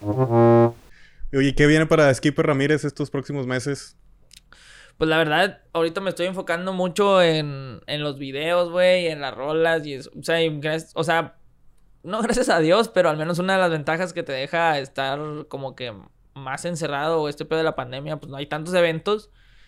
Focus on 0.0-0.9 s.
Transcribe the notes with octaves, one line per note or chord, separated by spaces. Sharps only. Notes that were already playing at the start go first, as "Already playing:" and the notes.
G#2
C3
A#2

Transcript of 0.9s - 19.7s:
Oye, ¿qué viene para Skipper Ramírez estos próximos meses? Pues la verdad, ahorita me estoy enfocando mucho en, en los videos, güey, en las rolas y eso. O sea, o sea, no gracias a Dios, pero al menos una de las ventajas que te deja estar como que más encerrado este pedo de la pandemia, pues no hay tantos eventos.